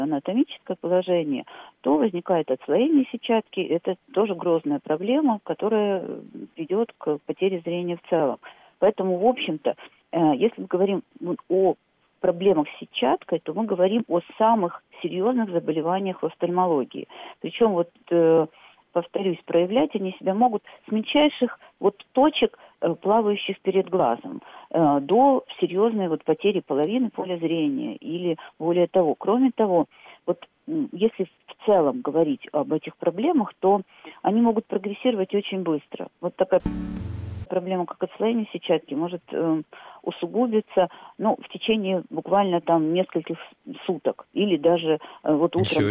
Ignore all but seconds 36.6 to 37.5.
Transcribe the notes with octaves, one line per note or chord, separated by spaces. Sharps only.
A#1 F#3 A3 D4
F2 A2